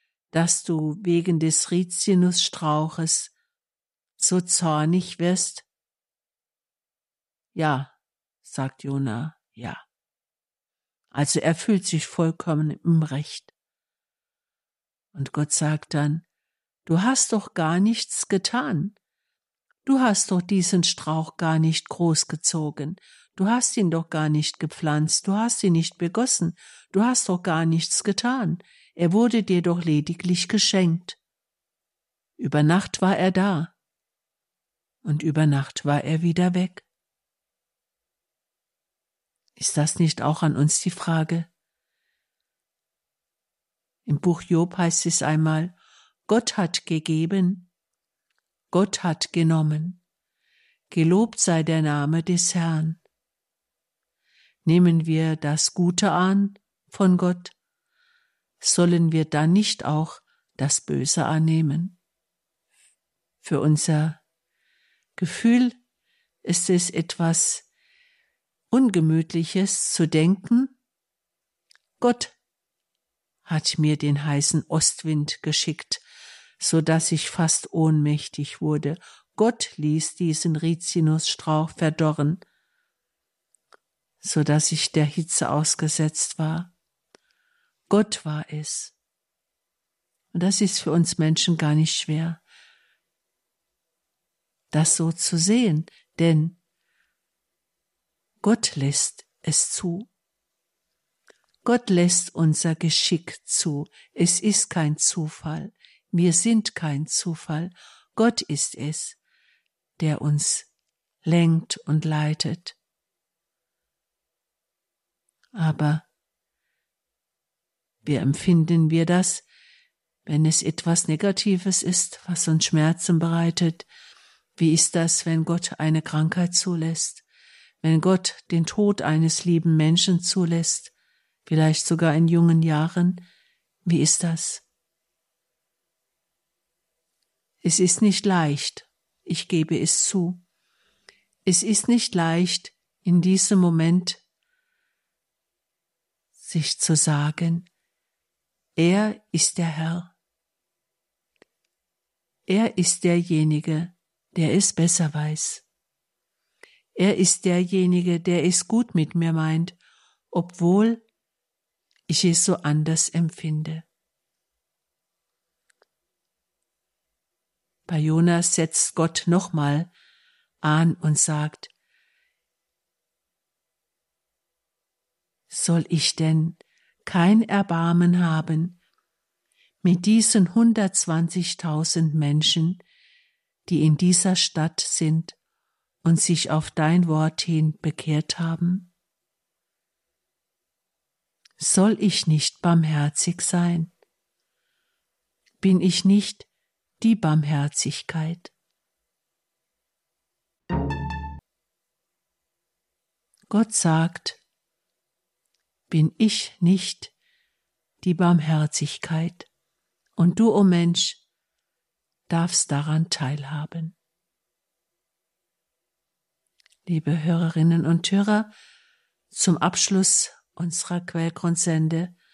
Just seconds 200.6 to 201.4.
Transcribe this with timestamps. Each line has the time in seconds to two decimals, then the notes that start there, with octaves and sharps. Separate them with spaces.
200.69 D2 C#3 F3 A#5
200.90 A5
201.10 A5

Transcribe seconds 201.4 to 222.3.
Gott sagt, bin ich nicht die Barmherzigkeit, und du, o oh Mensch, darfst daran teilhaben. Liebe Hörerinnen und Hörer, zum Abschluss unserer Quellgrundsende